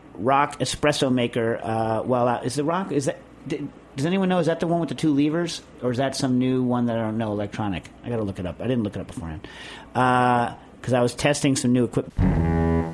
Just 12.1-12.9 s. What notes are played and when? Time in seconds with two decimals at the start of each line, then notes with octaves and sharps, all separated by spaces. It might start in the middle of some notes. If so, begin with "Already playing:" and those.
12.19 G1 F#2
12.35 E2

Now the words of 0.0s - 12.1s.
ROK espresso maker. Uh, well, uh, is the ROK? Is that? d does anyone know? Is that the one with the two levers, or is that some new one that I don't know? Electronic. I got to look it up. I didn't look it up beforehand. Because I was testing some new equipment.